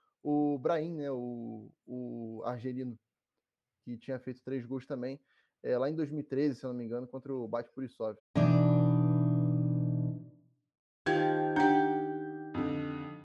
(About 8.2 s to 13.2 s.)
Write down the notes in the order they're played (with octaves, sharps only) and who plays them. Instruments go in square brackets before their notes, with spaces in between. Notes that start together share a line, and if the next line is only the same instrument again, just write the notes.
[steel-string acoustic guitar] B2 E3 D4 D#4
[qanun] D#3 F3 G4 [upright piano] G#6
[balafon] D4 [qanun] G4 F#5 [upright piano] G6
[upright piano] F2 D3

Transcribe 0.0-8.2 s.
o Brahim, né, o, o argelino, que tinha feito três gols também, é, lá em 2013, se não me engano, contra o Bate Purisov.